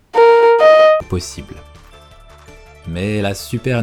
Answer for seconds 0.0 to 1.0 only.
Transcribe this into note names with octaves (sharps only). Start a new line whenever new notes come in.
A#4
D#5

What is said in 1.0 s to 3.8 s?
possible. Mais la Super